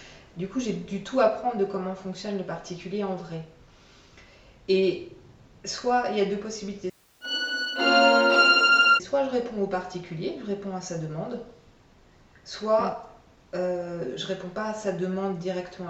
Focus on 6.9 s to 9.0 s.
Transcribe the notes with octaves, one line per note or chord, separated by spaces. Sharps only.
F#6
A#3 C#4 F4 F6
F6